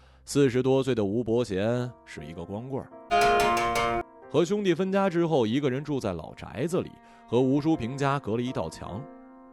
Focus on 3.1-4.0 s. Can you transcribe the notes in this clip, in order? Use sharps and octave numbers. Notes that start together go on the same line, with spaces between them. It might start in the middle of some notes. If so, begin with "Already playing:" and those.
Already playing: G#3 F4
A#2
A#2
A#2
A#2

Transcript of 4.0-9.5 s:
和兄弟分家之后，一个人住在老宅子里，和吴淑平家隔了一道墙。